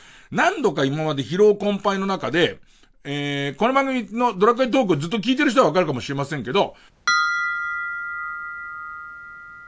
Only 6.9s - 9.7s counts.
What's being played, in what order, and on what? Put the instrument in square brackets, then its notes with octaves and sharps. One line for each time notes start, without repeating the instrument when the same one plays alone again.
[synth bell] D#6 B6 [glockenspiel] F6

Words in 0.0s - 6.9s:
何度か今まで疲労困憊の中で、えー、この番組のドラクエトークをずっと聞いてる人はわかるかもしれませんけど、